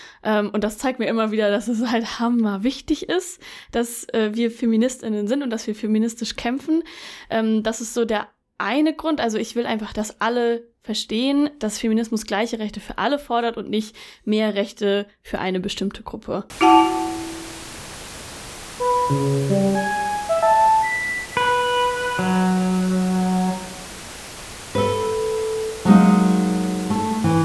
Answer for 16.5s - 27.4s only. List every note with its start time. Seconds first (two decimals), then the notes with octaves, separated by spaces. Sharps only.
16.61 E4 F#4 F#5 A5
18.80 B4
19.10 C#3
19.49 G3
19.75 G#5
20.29 E5
20.43 A5
20.82 B6
21.37 B4
22.19 F#3
24.75 A4 B4
25.85 F#3 G#3 A#3 D#4
26.90 A3
27.24 E3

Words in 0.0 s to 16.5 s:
Ähm, und das zeigt mir immer wieder, dass es halt hammer wichtig ist, dass äh, wir Feministinnen sind und dass wir feministisch kämpfen. Ähm, das ist so der eine Grund. Also ich will einfach, dass alle verstehen, dass Feminismus gleiche Rechte für alle fordert und nicht mehr Rechte für eine bestimmte Gruppe.